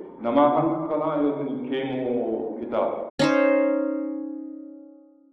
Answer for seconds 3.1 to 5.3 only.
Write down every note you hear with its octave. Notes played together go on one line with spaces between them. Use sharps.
C#4 D#4 C5